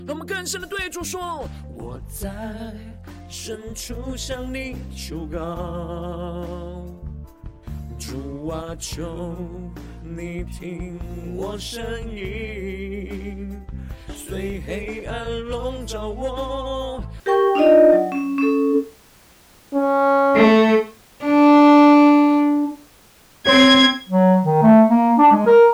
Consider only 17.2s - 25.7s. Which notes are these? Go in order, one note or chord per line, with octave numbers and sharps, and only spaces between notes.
G4 A#4 G5 C#6
D4 D#4 F4 D5 D#5
F#3
C#4
C#4 A4
C#4
A3
D4
C4 C#5 C6 G#6
F#3
D#3
A3
A#3
D4
G#3
A#4